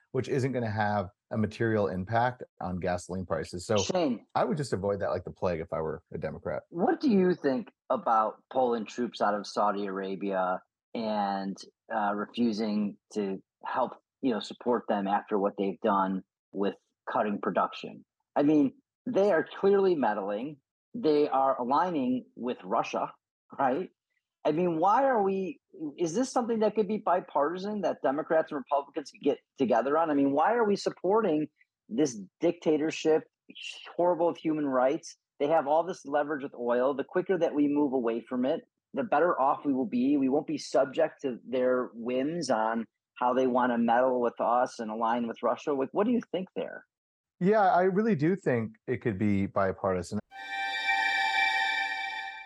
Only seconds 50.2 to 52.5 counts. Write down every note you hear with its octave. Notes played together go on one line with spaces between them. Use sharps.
G5 A5 A6 A#6 D7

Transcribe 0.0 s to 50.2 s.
which isn't going to have a material impact on gasoline prices. So Shane, I would just avoid that like the plague if I were a Democrat. what do you think about pulling troops out of Saudi Arabia and uh, refusing to help, you know, support them after what they've done with cutting production? I mean, they are clearly meddling. They are aligning with Russia, right? I mean, why are we? Is this something that could be bipartisan that Democrats and Republicans could get together on? I mean, why are we supporting this dictatorship, horrible with human rights? They have all this leverage with oil. The quicker that we move away from it, the better off we will be. We won't be subject to their whims on how they want to meddle with us and align with Russia. Like, what do you think there? Yeah, I really do think it could be bipartisan.